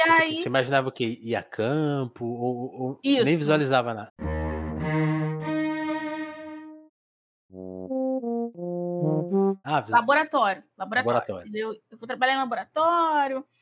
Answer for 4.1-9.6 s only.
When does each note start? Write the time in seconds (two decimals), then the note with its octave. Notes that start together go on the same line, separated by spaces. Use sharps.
4.21 D#2
4.80 D#3
5.42 D#4
7.52 F#2
7.88 C4
8.21 A#3
8.57 F3
8.99 D#3
9.30 G3